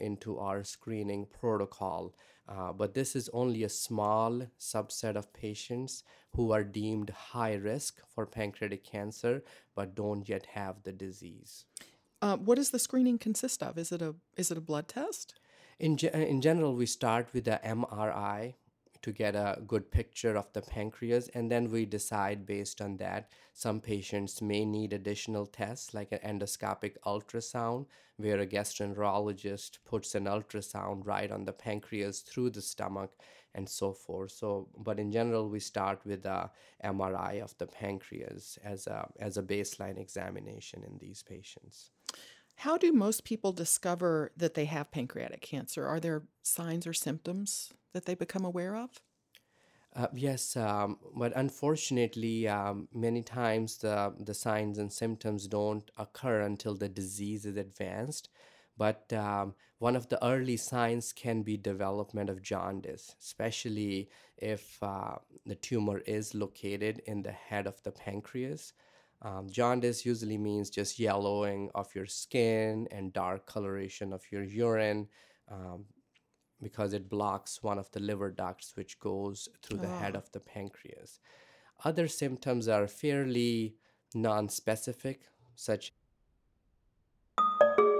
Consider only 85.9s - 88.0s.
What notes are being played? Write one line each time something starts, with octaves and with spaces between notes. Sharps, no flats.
D#6
D5
G#4